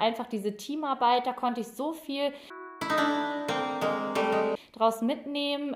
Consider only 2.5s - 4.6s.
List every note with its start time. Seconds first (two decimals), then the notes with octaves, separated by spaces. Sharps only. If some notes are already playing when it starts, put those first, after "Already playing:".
Already playing: E4 F#4
2.81 E4
2.90 D#4
2.98 D4 E4
3.48 A#3 C4
3.81 G#3 A#3
4.15 G3 A3
4.32 G#3